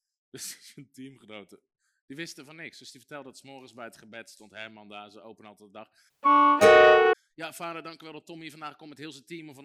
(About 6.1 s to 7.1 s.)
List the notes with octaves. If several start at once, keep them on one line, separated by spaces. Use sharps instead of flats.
D4 C#6
F#4 A4 A#4 D#5 G5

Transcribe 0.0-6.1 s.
Dus een teamgenoten, die wisten van niks. Dus die vertelde dat s'morgens bij het gebed stond Herman daar, ze open altijd de dag.